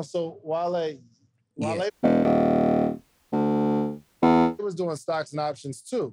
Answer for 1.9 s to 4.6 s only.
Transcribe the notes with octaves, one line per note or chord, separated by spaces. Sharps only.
E1
D#1
D2
E2